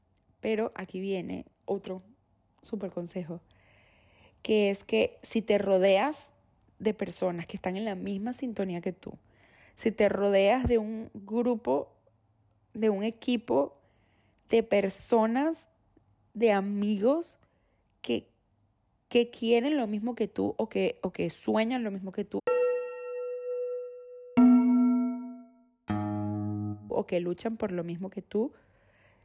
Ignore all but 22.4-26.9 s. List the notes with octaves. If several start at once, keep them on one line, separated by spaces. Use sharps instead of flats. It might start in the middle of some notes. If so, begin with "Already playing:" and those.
B4
B3
G#2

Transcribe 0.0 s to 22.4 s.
Pero aquí viene otro súper consejo, que es que si te rodeas de personas que están en la misma sintonía que tú, si te rodeas de un grupo, de un equipo de personas, de amigos que, que quieren lo mismo que tú o que, o que sueñan lo mismo que tú